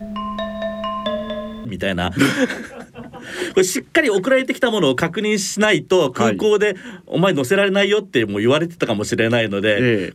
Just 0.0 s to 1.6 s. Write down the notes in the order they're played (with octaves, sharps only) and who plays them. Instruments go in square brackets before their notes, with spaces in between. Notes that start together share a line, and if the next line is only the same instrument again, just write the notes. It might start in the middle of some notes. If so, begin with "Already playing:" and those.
Already playing: [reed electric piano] G#3 [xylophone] E5
[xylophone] C6
E5
E5
C6
[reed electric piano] A3 [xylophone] D#5
[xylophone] D#5